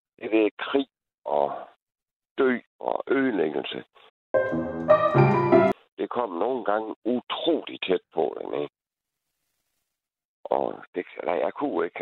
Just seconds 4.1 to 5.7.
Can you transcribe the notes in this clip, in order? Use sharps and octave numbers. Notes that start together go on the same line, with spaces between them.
C5
E2
D5 D#5 D6
C#2 G3 F4 G5 A5 D7
B5
G3 F4 E5 F5